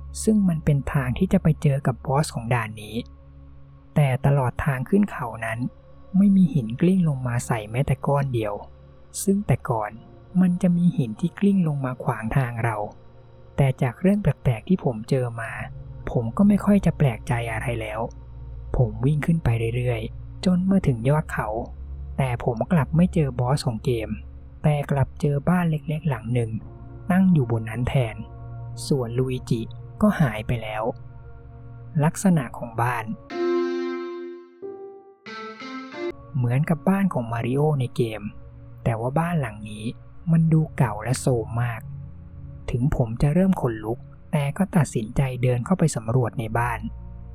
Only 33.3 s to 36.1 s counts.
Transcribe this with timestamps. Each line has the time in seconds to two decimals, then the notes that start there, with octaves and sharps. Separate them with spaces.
33.31 C4 F4
34.62 G4
35.27 A3
35.61 C4
35.93 D4 F4